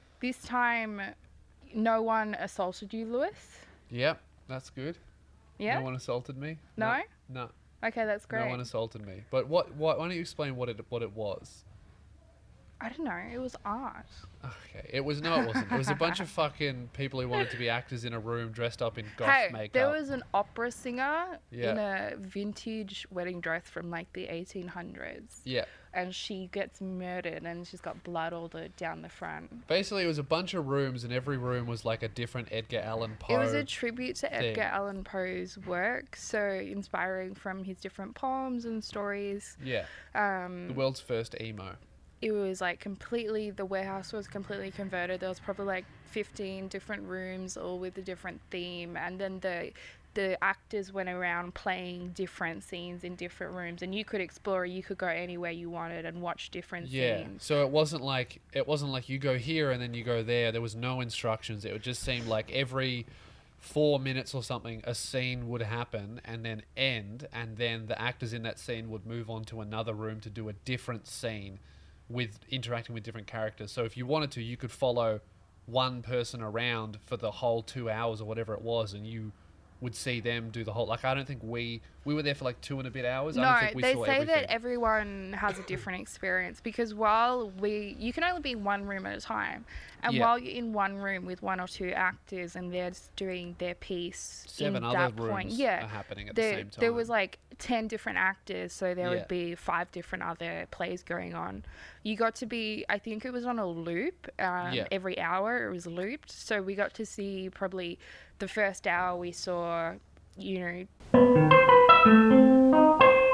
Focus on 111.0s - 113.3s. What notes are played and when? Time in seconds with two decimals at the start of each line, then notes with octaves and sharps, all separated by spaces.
111.14 B3
111.35 D#3
111.51 C5
111.69 B4
111.89 E5
112.06 A3
112.31 C4
112.73 D#4
113.01 C5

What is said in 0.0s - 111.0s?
this time, no one assaulted you, Lewis. yep, that's good. Yeah. No one assaulted me. No? no, okay, that's great. no one assaulted me. But what? What? Why don't you explain what it what it was? I don't know. It was art. Okay, it was no, it wasn't. It was a bunch of fucking people who wanted to be actors in a room dressed up in goth hey, makeup. there was an opera singer in a vintage wedding dress from like the 1800s, yeah, and she gets murdered, and she's got blood all the, down the front. basically, it was a bunch of rooms, and every room was like a different Edgar Allan Poe. It was a tribute to thing. Edgar Allan Poe's work, so inspiring from his different poems and stories. yeah, Um, the world's first emo. It was like completely the warehouse was completely converted there was probably like 15 different rooms all with a different theme and then the the actors went around playing different scenes in different rooms and you could explore you could go anywhere you wanted and watch different Yeah. scenes So it wasn't like it wasn't like you go here and then you go there. There was no instructions. It would just seem like every four minutes or something, a scene would happen and then end, and then the actors in that scene would move on to another room to do a different scene with interacting with different characters. So if you wanted to, you could follow one person around for the whole two hours or whatever it was, and you would see them do the whole. Like I don't think we we were there for like two and a bit hours. I don't no, think we they say everything. that everyone has a different experience because while we, you can only be in one room at a time, and Yeah. while you're in one room with one or two actors and they're just doing their piece Seven in other that rooms point, yeah, are happening at the there, same time. there was like ten different actors, so there Yeah. would be five different other plays going on. You got to be, I think it was on a loop. Um, Yeah. Every hour it was looped, so we got to see probably the first hour we saw, you know.